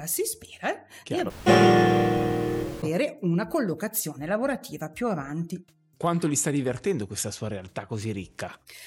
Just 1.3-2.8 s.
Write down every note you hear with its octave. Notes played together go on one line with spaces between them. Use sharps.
G2 A#2 D3 D#3 F3 C#4